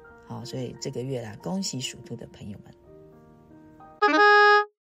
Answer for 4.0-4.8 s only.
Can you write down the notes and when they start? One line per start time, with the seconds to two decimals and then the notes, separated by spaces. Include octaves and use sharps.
4.02 G#4
4.07 D4
4.12 D#4
4.18 G#4